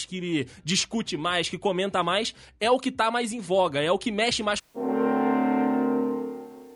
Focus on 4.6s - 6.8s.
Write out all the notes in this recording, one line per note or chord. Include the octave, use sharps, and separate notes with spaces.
D3 F#3 A3 C4 A4 A#4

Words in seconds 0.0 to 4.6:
que discute mais, que comenta mais, é o que tá mais em voga, é o que mexe mais